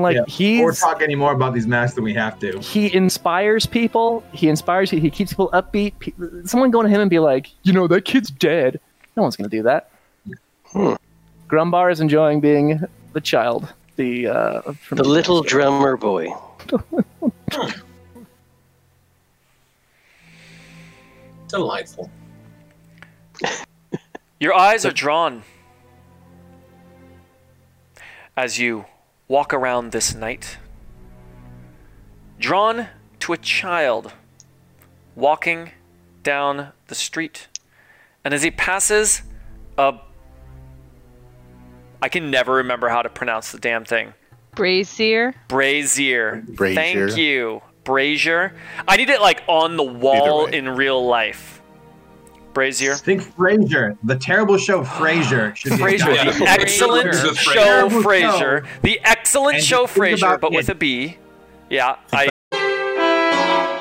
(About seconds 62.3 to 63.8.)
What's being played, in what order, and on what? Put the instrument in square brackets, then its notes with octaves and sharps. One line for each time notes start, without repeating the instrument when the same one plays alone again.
[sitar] G4 A4 C5
[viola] E4
[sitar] F2 A#2 C#4